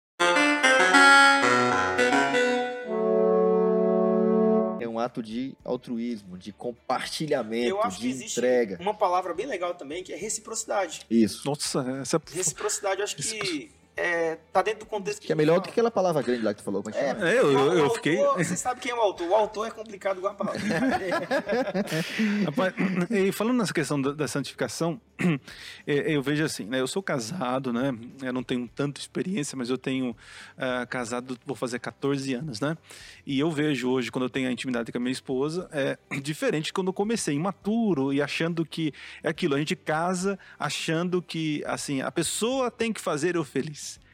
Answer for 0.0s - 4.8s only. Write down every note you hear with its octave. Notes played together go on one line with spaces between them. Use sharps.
F3
D4
C4
F#3
C#4
B2
F#2
B3
C#3
B3
F#3 A3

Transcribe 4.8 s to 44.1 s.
É um ato de altruísmo, de compartilhamento, eu acho de que existe Uma palavra bem legal também que é reciprocidade. Isso. Nossa, essa reciprocidade, eu acho que é, tá dentro do contexto Que é melhor do que aquela palavra grande lá que tu falou. Como é que É? É, eu, eu, eu autor, fiquei. Você sabe quem é o autor? O autor é complicado igual a palavra. Rapaz, e falando nessa questão da, da santificação, é, eu vejo assim, né? Eu sou casado, né? Eu não tenho tanta experiência, mas eu tenho ah, casado, vou fazer 14 anos, né? E eu vejo hoje, quando eu tenho a intimidade com a minha esposa, é diferente quando eu comecei, imaturo e achando que é aquilo. A gente casa achando que, assim, a pessoa tem que fazer eu feliz.